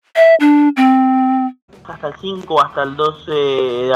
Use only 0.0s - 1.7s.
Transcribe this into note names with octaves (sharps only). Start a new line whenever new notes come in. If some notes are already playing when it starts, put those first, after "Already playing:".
E5
D4
C4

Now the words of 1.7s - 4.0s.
hasta el 5 hasta el 12 de